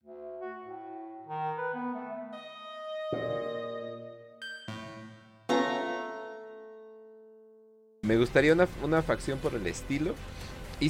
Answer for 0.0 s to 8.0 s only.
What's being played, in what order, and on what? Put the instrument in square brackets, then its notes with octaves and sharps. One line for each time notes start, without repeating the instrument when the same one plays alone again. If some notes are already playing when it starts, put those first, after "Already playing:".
[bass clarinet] D2
F#4
A2
D#3
B4
B3
A3
[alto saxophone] D#5
[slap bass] A#2
[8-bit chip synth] G6
A2
[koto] A3 A#5 [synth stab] B3 C#4 F4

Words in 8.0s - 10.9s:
me gustaría una, una facción por el estilo. Y